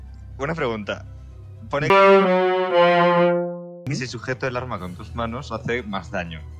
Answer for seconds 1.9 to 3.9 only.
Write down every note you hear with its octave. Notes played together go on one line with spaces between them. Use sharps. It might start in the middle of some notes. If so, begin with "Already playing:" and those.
Already playing: G3
F#3
F3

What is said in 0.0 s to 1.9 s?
una pregunta. Pone